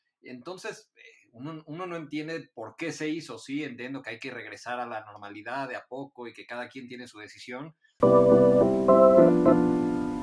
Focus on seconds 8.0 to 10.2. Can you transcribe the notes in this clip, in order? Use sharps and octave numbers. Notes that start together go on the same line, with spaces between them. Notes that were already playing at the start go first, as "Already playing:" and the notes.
C3 G3 B3 E4 B4 D5
C3 G3 B3 E4
G3 C4 E4
G3 C4 E4 C5 E5
F3 B3 D4 F4
F3 B3 D4 F4 C5 E5